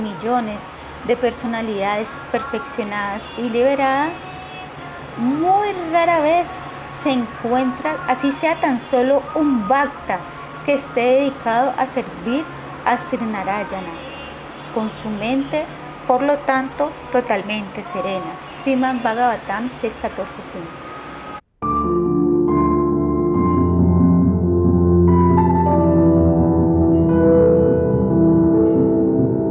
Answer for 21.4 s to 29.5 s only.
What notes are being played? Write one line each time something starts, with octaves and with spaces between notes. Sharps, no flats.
D2 D6
F3
D3
F3
D2 C6
F3
D2
F3
F2 C6
C3
F2
F2
F2
F3
F2
F3
C3 B5
C3
A5
C3
D5
E3
E3
E2
E2
C3
E3
C2
B4
C2
A4
C2
C3
C2
E3
C2
E3 A4
C3
C3
C3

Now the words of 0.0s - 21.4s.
millones de personalidades perfeccionadas y liberadas, muy rara vez se encuentra, así sea tan solo un bhakta que esté dedicado a servir a Srinarayana, con su mente, por lo tanto, totalmente serena. Sriman Bhagavatam 6.14.5.